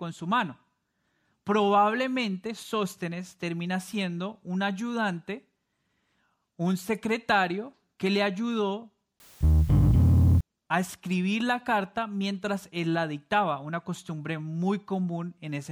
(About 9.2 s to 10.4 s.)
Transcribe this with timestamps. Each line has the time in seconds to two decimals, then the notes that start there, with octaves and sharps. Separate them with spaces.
9.43 D#2
9.69 A#1 G2 D3
9.94 F2 B2